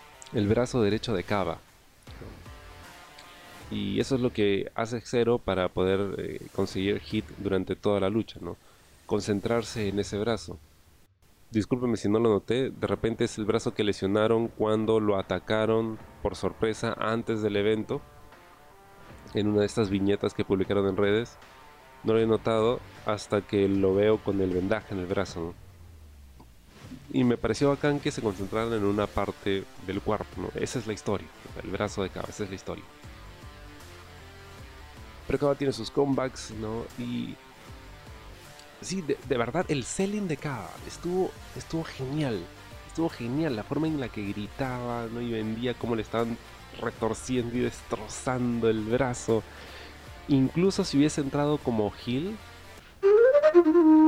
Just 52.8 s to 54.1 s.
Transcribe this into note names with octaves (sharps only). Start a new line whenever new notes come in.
G4
G#4
A#4
C5
D5
D#5
F4
D#4
F4
D#4